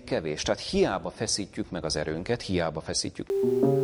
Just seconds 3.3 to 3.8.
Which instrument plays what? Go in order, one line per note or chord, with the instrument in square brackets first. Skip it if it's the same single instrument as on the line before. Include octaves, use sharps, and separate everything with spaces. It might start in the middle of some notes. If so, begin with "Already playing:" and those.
Already playing: [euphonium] G4
[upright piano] B2
C#3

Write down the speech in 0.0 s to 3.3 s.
kevés. Tehát hiába feszítjük meg az erőnket, hiába feszítjük